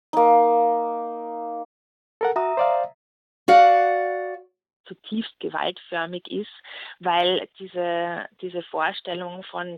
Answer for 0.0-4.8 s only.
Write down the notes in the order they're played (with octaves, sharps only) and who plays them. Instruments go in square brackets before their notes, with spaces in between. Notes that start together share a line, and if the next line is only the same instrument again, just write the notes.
[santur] A#3 D#4
[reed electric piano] A4 A#4 F#5
[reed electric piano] F#4 [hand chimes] E5 A#5 D#6
[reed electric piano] C5 D5 F5
[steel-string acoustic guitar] F#4 D5 F5 F#5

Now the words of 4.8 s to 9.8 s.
zutiefst gewaltförmig ist, weil diese, diese Vorstellung von